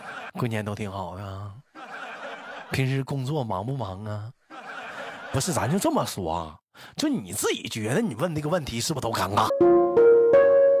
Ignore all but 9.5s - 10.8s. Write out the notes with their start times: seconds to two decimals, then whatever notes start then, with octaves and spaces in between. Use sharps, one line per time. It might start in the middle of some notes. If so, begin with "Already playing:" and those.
Already playing: C#5
9.61 F4
9.97 A#4
10.33 C#5